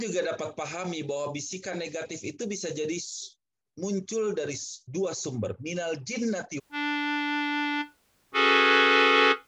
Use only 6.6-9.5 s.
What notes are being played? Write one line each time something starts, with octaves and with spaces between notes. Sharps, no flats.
D4
C#4 F#4 G#4 A4 B4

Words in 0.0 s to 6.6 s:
juga dapat pahami bahwa bisikan negatif itu bisa jadi muncul dari dua sumber, minal jinnati